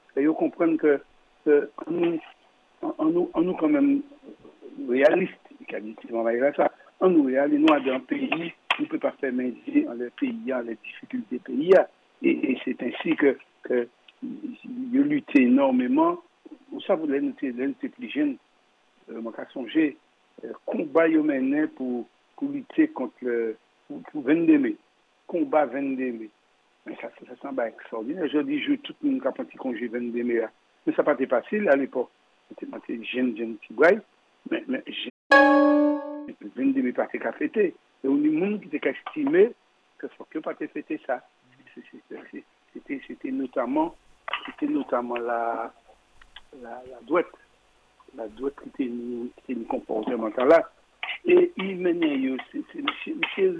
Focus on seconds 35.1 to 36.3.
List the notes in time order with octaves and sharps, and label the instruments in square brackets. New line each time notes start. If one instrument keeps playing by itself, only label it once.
[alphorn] D4 [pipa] C#5 G#5